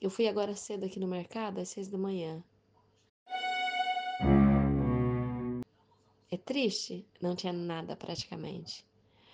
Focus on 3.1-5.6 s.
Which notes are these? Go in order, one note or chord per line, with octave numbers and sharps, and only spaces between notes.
F#5
C#2
B2